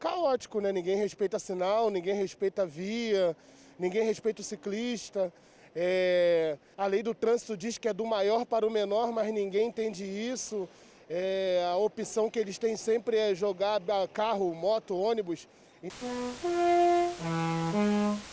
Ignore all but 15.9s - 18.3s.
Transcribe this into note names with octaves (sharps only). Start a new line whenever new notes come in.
B3
F4
E3
G#3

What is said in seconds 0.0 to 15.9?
caótico, né? Ninguém respeita sinal, ninguém respeita a via, ninguém respeita o ciclista. É... A lei do trânsito diz que é do maior para o menor, mas ninguém entende isso. É... A opção que eles têm sempre é jogar carro, moto, ônibus em